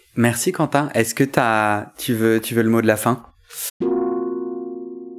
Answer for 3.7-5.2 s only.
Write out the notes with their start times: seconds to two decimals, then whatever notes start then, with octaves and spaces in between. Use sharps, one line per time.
3.81 A#3 C4 F4 F#4 A#4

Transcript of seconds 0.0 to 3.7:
merci Quentin. Est-ce que t'as, tu veux, tu veux le mot de la fin?